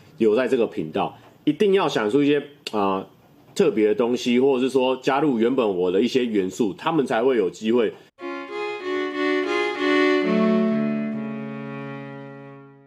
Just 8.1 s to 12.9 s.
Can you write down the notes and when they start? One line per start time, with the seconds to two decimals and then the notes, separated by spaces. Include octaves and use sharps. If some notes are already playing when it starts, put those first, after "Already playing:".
8.20 C#4 F4
8.52 F4 G#4
8.83 D4 F#4
9.15 D4 F#4
9.47 F4 G#4
9.78 D4 F#4
10.26 F#3 A3
10.73 D3
11.21 C#3